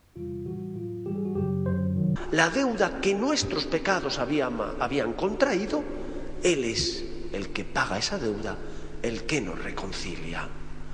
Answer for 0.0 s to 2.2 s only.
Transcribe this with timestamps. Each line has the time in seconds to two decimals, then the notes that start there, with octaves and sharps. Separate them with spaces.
0.16 E2 C3 E3 G3 F4
0.45 A2 E3 G3 F#4
0.75 A2 F#3 F4
1.06 G#2 E3 G3 G4
1.16 G#4
1.25 F#4
1.35 F#2 C#3 F#3 G4
1.66 F#2 D3 F#3 C5
1.96 C3 D#3 F#3